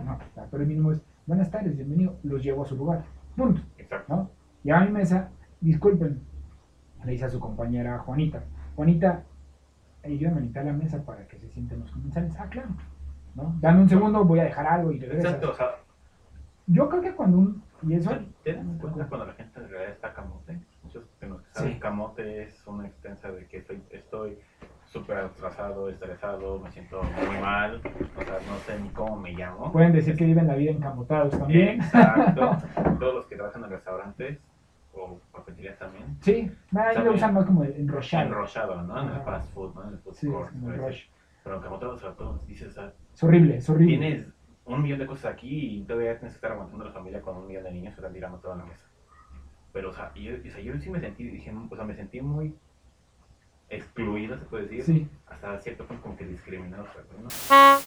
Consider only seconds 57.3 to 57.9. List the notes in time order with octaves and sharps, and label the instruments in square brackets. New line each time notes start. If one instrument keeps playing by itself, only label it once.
[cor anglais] C#4